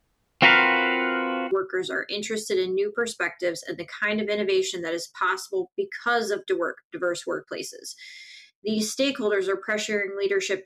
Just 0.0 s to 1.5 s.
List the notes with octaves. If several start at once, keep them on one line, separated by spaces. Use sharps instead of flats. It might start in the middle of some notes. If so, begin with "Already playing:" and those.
C4 F4 F#4 A#4 B4 F5